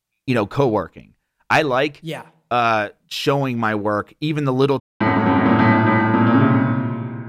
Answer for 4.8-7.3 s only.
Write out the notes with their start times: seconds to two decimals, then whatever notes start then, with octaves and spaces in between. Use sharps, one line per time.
5.00 A2
5.06 F#2
5.16 A2
5.26 F#2
5.36 A2
5.45 A#2
5.59 A2
5.72 A2
5.86 A2
5.99 A2
6.14 A#2
6.27 A#2
6.34 C#3
6.40 C3